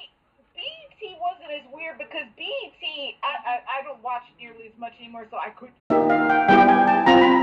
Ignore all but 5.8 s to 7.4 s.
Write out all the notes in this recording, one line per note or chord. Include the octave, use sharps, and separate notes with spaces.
A#3 D#4 G4 E5
F5
G5
G3 B3 E4 G4 G5
G#5
A5
C4 F4 A#5
B5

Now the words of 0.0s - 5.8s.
BET wasn't as weird because BET, I, I, I don't watch nearly as much anymore, so I could